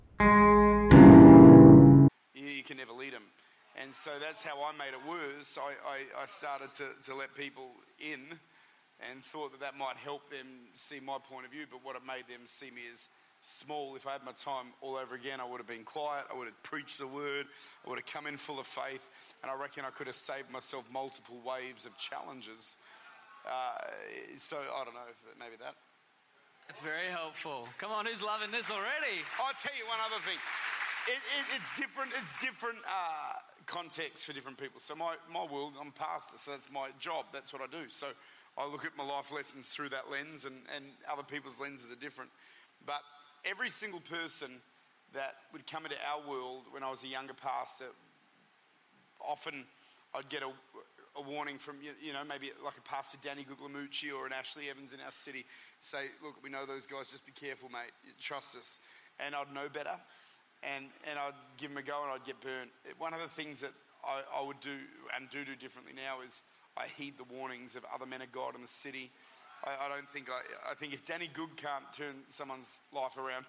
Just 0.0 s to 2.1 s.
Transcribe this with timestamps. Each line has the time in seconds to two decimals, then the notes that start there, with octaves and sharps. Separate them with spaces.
0.20 A1 G#3
0.91 G2 A#2 C#3 E3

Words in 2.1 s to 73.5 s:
you, you can never lead them. And so that's how I made it worse. I, I, I started to, to let people in and thought that that might help them see my point of view. But what it made them see me as small. If I had my time all over again, I would have been quiet. I would have preached the word. I would have come in full of faith. And I reckon I could have saved myself multiple waves of challenges. Uh, so I don't know, maybe that. That's very helpful. Come on, who's loving this already? I'll tell you one other thing. It, it, it's different. It's different uh, context for different people. So my, my world, I'm pastor, so that's my job. That's what I do. So I look at my life lessons through that lens, and, and other people's lenses are different. But every single person that would come into our world when I was a younger pastor, often I'd get a, a warning from, you you know, maybe like a pastor Danny Guglielmucci or an Ashley Evans in our city, say, look, we know those guys, just be careful, mate, trust us. And I'd know better, and, and I'd give them a go and I'd get burnt. One of the things that I, I would do and do do differently now is I heed the warnings of other men of God in the city. I, I don't think I, I think if Danny Good can't turn someone's life around,